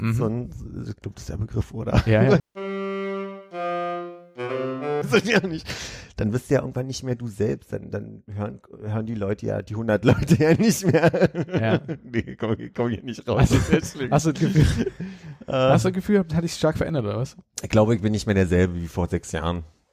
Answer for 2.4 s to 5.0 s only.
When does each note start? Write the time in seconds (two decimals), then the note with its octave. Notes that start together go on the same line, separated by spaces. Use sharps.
2.57 G3
3.53 F3
4.38 B2
4.49 C3
4.80 D3